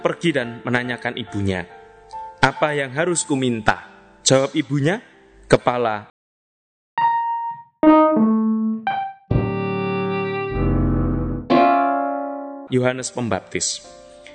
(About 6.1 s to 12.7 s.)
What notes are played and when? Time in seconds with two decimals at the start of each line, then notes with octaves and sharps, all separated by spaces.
6.98 A#5
7.83 D#4
8.16 A3
8.87 G5
9.30 A2 D3 F#3 C4 G4
10.52 F1 E2
11.50 C#4 F4 D5 E5